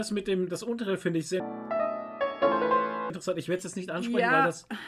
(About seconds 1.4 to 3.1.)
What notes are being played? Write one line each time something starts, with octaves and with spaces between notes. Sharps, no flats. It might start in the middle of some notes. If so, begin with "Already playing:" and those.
Already playing: B2 F#3 A3 C#4 E4 D5
E5
D#5
C#5
E3 A3 C#4 F4 C#5
C5
B4
C5